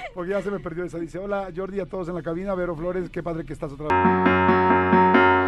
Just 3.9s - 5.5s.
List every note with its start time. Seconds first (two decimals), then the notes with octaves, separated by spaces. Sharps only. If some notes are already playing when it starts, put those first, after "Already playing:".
Already playing: F#2 F#3
4.05 F#3
4.26 F#2
4.48 F#3
4.70 F#2
4.93 F#3
5.14 F#2